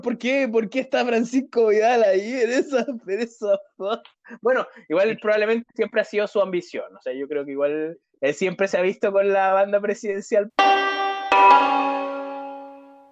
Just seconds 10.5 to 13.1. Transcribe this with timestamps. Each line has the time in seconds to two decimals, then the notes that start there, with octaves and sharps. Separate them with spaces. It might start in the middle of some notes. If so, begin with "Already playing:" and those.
10.59 G4
11.32 G3
11.50 C#4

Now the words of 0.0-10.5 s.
¿Por qué? ¿Por qué está Francisco Vidal ahí en esa, Bueno, igual probablemente siempre ha sido su ambición. O sea, yo creo que igual él siempre se ha visto con la banda presidencial